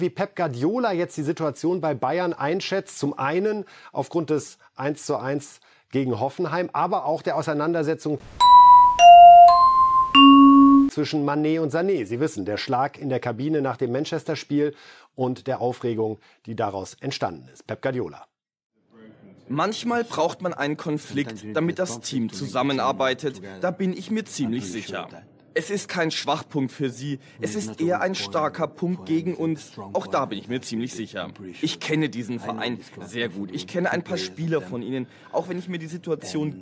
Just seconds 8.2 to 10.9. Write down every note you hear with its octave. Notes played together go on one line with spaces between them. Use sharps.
B5
F5
C6
C#4